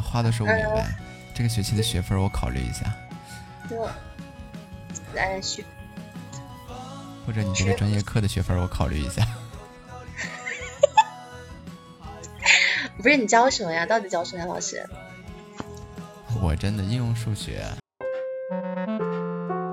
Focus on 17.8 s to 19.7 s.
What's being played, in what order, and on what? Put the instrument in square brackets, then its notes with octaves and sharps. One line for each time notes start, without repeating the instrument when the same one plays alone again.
[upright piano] C5
[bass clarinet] F#3
F#3
F#3
A3
[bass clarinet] F3 [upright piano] A4
[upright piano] F#4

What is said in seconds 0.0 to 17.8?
话都说不明白。这个学期的学分我考虑一下。就，呃学，或者你这个专业课的学分我考虑一下。不是你教什么呀？到底教什么呀，老师？我真的应用数学，